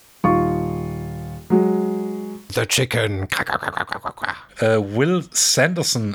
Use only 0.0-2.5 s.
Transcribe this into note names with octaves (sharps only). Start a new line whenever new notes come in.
D#1 D#4 F4 C#6
F#3 G#3